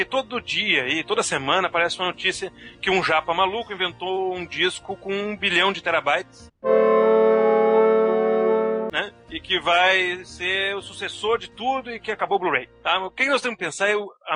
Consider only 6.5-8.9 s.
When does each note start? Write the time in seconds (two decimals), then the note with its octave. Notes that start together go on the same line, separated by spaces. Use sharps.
6.64 C3 F#3 A3 C5
7.00 A4
7.35 G#4
7.72 A4
8.07 F#4
8.44 A4